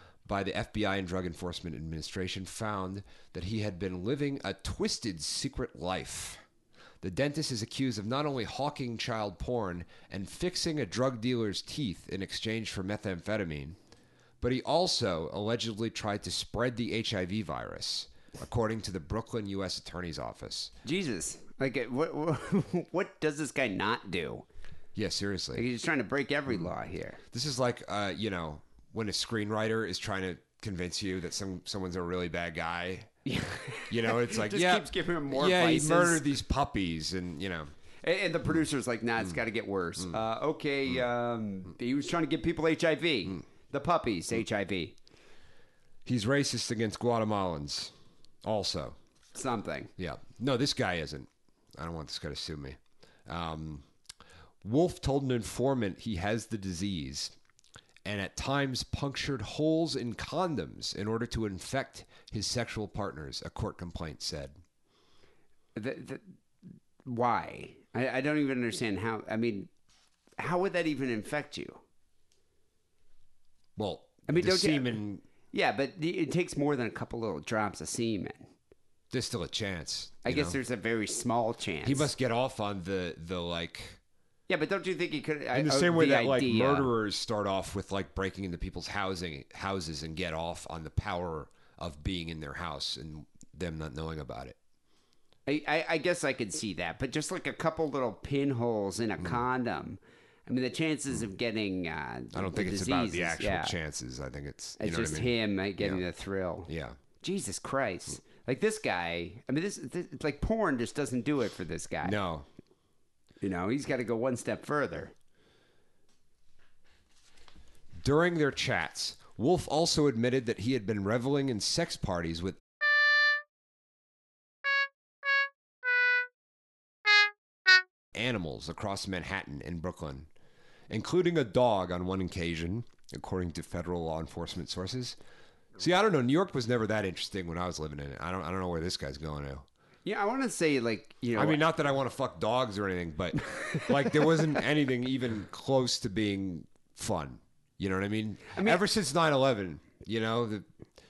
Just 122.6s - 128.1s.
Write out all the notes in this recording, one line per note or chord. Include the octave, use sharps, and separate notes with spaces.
D5
C#5
C#5
B4
G#4
F#4